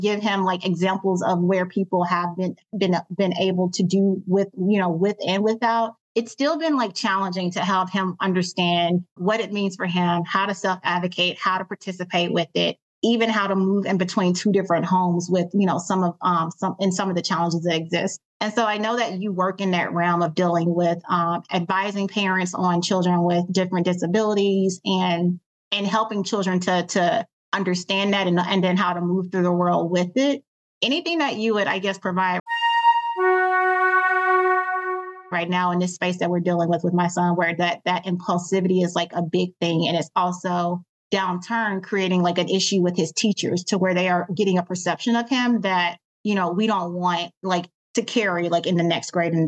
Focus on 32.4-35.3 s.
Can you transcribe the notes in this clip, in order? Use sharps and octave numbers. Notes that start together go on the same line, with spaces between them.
A#5
F#4